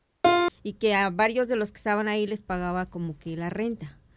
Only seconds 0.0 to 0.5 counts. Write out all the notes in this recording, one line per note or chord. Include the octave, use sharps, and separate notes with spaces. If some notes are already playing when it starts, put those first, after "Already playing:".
F4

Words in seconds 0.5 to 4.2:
y que a varios de los que estaban ahí les pagaba como que la renta.